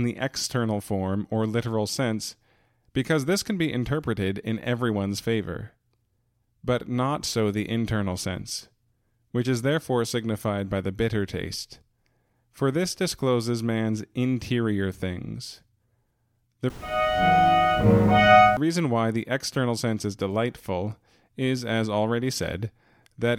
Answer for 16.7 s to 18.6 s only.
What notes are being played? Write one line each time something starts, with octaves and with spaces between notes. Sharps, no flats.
D#5 F#5
F#2
E3
A#1 G#2 D#3 F#3
D#5 F#5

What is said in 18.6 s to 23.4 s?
reason why the external sense is delightful is, as already said, that